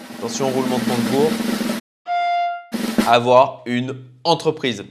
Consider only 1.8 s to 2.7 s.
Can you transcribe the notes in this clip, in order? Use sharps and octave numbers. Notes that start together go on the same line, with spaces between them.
F5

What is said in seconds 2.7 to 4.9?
avoir une entreprise.